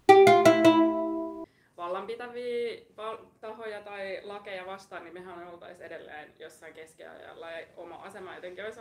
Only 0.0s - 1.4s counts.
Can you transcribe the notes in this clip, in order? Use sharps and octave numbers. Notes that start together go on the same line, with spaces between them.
G4
F4
E4
E4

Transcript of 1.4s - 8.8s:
vallanpitäviä tahoja tai lakeja vastaan, niin mehän oltaisiin edelleen jossain keskiajalla ja oma asema jotenkin olisi